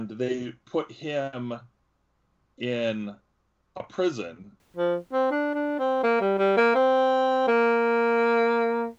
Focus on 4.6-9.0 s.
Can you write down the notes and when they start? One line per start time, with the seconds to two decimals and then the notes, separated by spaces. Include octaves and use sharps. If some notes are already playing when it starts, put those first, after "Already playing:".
4.77 F3
5.13 C4
5.31 D4
5.54 D4
5.79 C4
6.03 A#3
6.21 G3
6.39 G3
6.57 A#3
6.75 C4
7.47 A#3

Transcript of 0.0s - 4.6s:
and they put him in a prison.